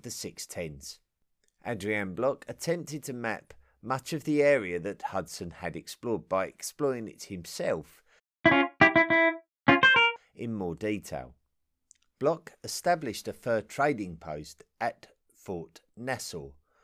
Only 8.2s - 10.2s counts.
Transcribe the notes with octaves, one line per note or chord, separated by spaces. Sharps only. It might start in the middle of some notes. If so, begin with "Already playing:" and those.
E4
C#4 F4
E4 G4
E4
E4
C#4 F4
C5
A#4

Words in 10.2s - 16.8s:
in more detail. Block established a fur trading post at Fort Nassau,